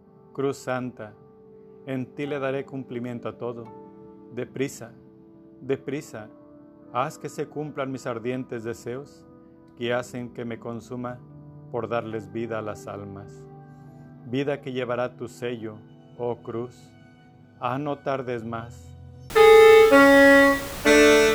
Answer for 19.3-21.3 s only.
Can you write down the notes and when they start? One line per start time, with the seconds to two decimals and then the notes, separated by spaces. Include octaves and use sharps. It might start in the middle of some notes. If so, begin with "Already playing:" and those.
19.36 G#4 A4
19.91 C#4
20.85 A3 D4